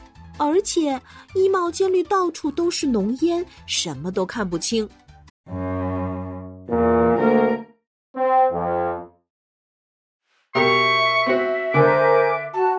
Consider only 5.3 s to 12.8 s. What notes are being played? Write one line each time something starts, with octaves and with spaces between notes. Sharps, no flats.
F#2
E2 A#2 E3
D2 A#3 A#4
C4
F2
B2 G4 A#4 E5 C#6
C4 F#4
D3 A#4 C5 G#5 D6
F#4 A5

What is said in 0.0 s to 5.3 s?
而且衣帽间里到处都是浓烟，什么都看不清。